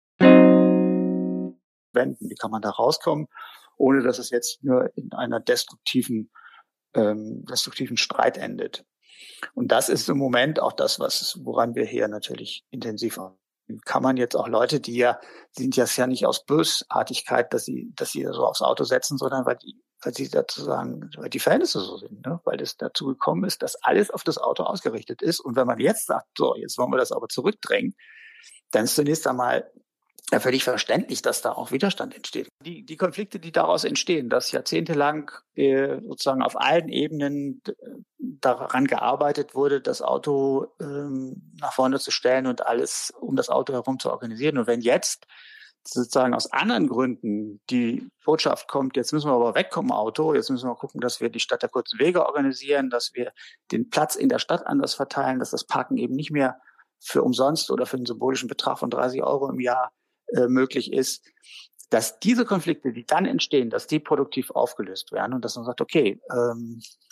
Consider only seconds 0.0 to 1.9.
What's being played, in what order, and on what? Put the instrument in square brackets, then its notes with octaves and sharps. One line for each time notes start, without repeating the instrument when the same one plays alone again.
[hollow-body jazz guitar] F#3 C4 D#4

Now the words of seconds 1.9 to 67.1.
wenden? Wie kann man da rauskommen, ohne dass es jetzt nur in einer destruktiven, ähm, destruktiven Streit endet? Und das ist im Moment auch das, was, woran wir hier natürlich intensiv arbeiten kann man jetzt auch Leute, die ja, sind jetzt ja nicht aus Bösartigkeit, dass sie, dass sie so aufs Auto setzen, sondern weil die, weil sie dazu sagen, weil die Verhältnisse so sind, ne? weil es dazu gekommen ist, dass alles auf das Auto ausgerichtet ist. Und wenn man jetzt sagt, so, jetzt wollen wir das aber zurückdrängen, dann ist zunächst einmal völlig verständlich, dass da auch Widerstand entsteht. Die, die Konflikte, die daraus entstehen, dass jahrzehntelang äh, sozusagen auf allen Ebenen daran gearbeitet wurde, das Auto ähm, nach vorne zu stellen und alles um das Auto herum zu organisieren. Und wenn jetzt sozusagen aus anderen Gründen die Botschaft kommt, jetzt müssen wir aber wegkommen Auto, jetzt müssen wir gucken, dass wir die Stadt der kurzen Wege organisieren, dass wir den Platz in der Stadt anders verteilen, dass das Parken eben nicht mehr für umsonst oder für einen symbolischen Betrag von 30 Euro im Jahr äh, möglich ist, dass diese Konflikte, die dann entstehen, dass die produktiv aufgelöst werden und dass man sagt, okay, ähm,